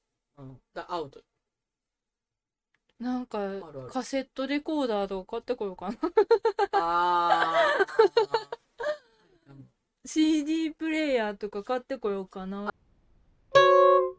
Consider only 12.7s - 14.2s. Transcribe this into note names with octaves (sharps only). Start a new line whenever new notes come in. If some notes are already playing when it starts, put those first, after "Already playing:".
F#4 C5 C#5